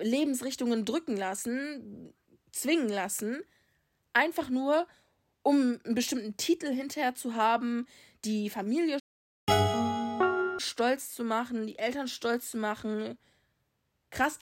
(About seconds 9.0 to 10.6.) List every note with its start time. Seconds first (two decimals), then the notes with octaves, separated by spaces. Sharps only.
9.48 G2 G#4 E5 F#5
9.74 A#3
10.20 F#4 F6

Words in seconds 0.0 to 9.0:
Lebensrichtungen drücken lassen, zwingen lassen, einfach nur, um einen bestimmten Titel hinterher zu haben, die Familie